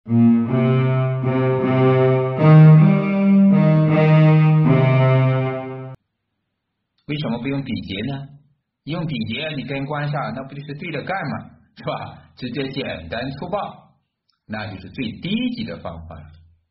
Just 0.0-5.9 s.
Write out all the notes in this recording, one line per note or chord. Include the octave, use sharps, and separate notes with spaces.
A#2
C3
C3
C3
D#3
G3
D#3
D#3
C3